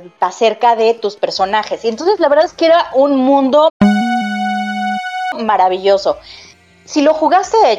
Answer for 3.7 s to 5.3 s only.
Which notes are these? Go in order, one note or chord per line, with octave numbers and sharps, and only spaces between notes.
G#3 F#5
A#3
G#3